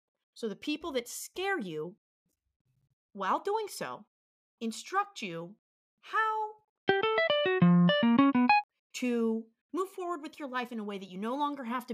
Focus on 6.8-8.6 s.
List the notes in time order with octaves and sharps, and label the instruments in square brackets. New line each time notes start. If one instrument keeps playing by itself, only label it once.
[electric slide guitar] G4
A4
E5
D5
F#4
F3
D5
A#3
C#4
B3
G#5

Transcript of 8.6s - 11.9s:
to move forward with your life in a way that you no longer have to